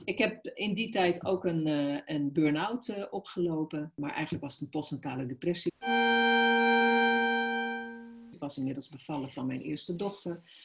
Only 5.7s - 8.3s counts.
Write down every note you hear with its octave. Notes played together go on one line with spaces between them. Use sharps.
A#3 G5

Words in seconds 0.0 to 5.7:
Ik heb in die tijd ook een, een burn-out opgelopen. Maar eigenlijk was het een postnatale depressie.